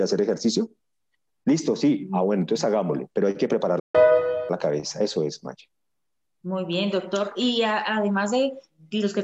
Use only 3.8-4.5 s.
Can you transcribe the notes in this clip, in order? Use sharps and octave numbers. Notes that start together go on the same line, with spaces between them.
B4 D#5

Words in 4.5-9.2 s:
la cabeza. Eso es, Maye. Muy bien, doctor. Y además de, de los que